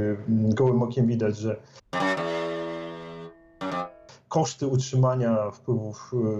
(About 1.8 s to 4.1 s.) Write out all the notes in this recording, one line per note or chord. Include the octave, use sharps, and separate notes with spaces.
F2
F#2
E2
F#2
F2